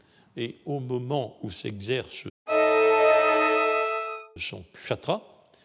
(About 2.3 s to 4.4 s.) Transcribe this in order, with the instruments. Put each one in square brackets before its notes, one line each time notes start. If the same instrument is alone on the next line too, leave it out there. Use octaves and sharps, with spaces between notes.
[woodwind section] A2 D#4 D#5 [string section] A4 [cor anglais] E5 [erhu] D#6